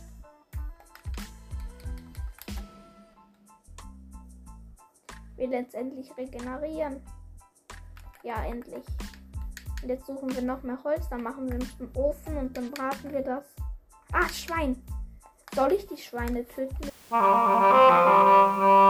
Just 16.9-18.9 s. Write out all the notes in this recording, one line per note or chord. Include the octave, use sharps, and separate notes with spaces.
A#3
G3
A#3
G3
A#3
G3
C4
F3
G3
G3
G3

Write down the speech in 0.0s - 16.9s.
Wir letztendlich regenerieren. Ja, endlich. Und jetzt suchen wir noch mehr Holz, dann machen wir einen Ofen und dann braten wir das. Ah, Schwein. Soll ich die Schweine töten?